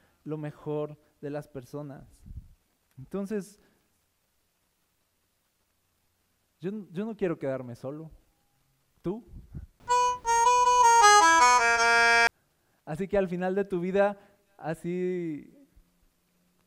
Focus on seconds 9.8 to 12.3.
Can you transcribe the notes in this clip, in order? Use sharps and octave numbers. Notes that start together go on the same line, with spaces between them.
B4
A#4
B4
B4
A#4
G#4
E4
B3
A#3
A#3